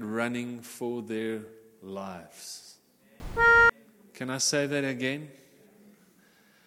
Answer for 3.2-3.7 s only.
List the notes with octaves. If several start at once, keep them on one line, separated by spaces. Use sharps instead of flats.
A#4